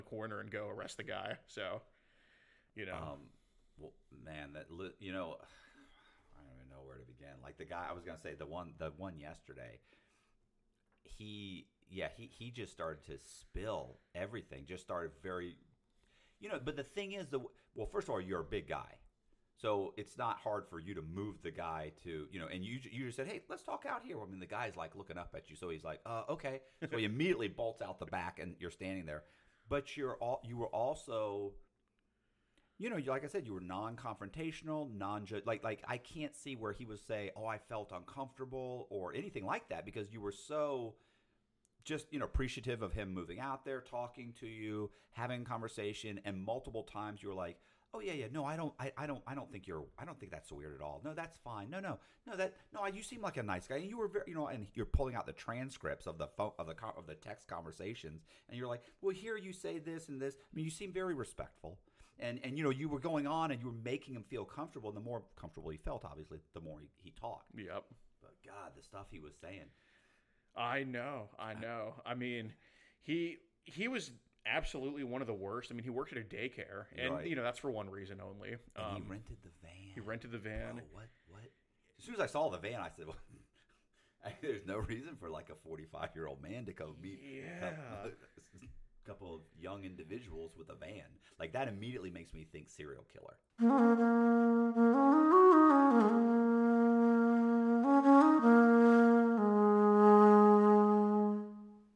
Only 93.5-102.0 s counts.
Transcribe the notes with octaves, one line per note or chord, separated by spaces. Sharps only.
A#3
C#4
A#3
A#3
A#3
C#4
D#4
F#4
D#4
C#4
A#3
G#3
A#3
C#4
C#4
D#4
A#3
G#3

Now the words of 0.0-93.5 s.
corner and go arrest the guy. So, you know, Um, well, man, that li- you know, don't even know where to begin. Like the guy, I was gonna say the one, the one yesterday. He, yeah, he he just started to spill everything. Just started very, you know. But the thing is, the well, first of all, you're a big guy, so it's not hard for you to move the guy to, you know. And you you just said, hey, let's talk out here. I mean, the guy's like looking up at you, so he's like, uh, okay. So he immediately bolts out the back, and you're standing there. But you're all you were also you know, like I said, you were non-confrontational, non like like I can't see where he would say, "Oh, I felt uncomfortable" or anything like that because you were so just you know appreciative of him moving out there, talking to you, having conversation, and multiple times you were like, "Oh yeah, yeah, no, I don't, I, I don't, I don't think you're, I don't think that's weird at all. No, that's fine. No, no, no, that, no, you seem like a nice guy, and you were very, you know, and you're pulling out the transcripts of the phone, of the of the text conversations, and you're like, well, here you say this and this. I mean, you seem very respectful. And, and you know you were going on and you were making him feel comfortable and the more comfortable he felt obviously the more he, he talked yep. but god the stuff he was saying I know, I know. I mean, he he was absolutely one of the worst. I mean, he worked at a daycare, and Right. you know that's for one reason only. and Um, he rented the van he rented the van. Bro, what what as soon as i saw the van i said well, there's no reason for like a 45 year old man to come meet Yeah. couple of young individuals with a van. Like that immediately makes me think serial killer.